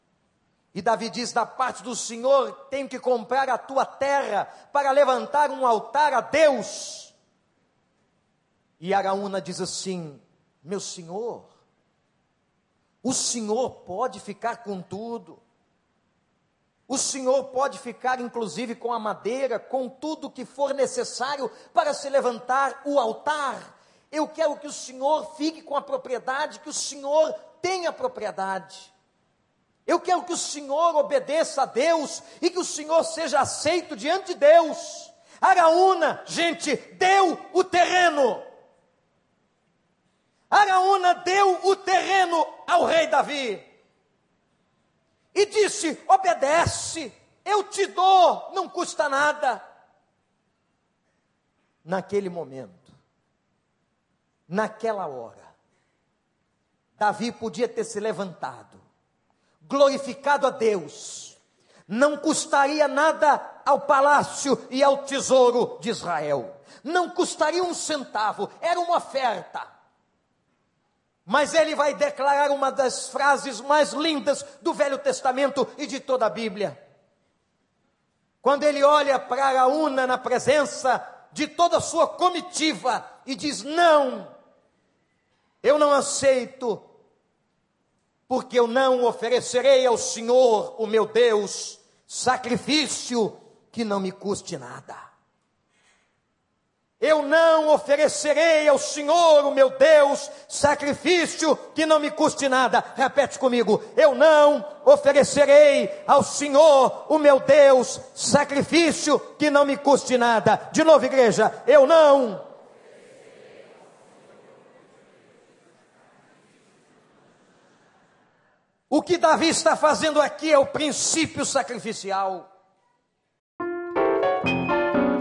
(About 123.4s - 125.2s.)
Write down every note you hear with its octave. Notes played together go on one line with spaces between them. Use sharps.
F4
E4 G4 A4 A#4 C5 C#6
C#5 F#5
F2 C3 D#7 G7
F4 D5 A5
F#3 B3 C#4 D4 G#4 F6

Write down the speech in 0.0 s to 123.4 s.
E Davi diz: Da parte do Senhor, tenho que comprar a tua terra para levantar um altar a Deus. E Araúna diz assim: Meu senhor, o senhor pode ficar com tudo. O senhor pode ficar, inclusive, com a madeira, com tudo que for necessário para se levantar o altar. Eu quero que o senhor fique com a propriedade, que o senhor tenha propriedade. Eu quero que o Senhor obedeça a Deus e que o Senhor seja aceito diante de Deus. Araúna, gente, deu o terreno. Araúna deu o terreno ao rei Davi. E disse: obedece, eu te dou, não custa nada. Naquele momento, naquela hora, Davi podia ter se levantado glorificado a Deus, não custaria nada ao palácio e ao tesouro de Israel, não custaria um centavo, era uma oferta. Mas ele vai declarar uma das frases mais lindas do Velho Testamento e de toda a Bíblia. Quando ele olha para Araúna na presença de toda a sua comitiva e diz: Não, eu não aceito porque eu não oferecerei ao Senhor, o meu Deus, sacrifício que não me custe nada. Eu não oferecerei ao Senhor, o meu Deus, sacrifício que não me custe nada. Repete comigo: eu não oferecerei ao Senhor, o meu Deus, sacrifício que não me custe nada. De novo, igreja, eu não O que Davi está fazendo aqui é o princípio sacrificial.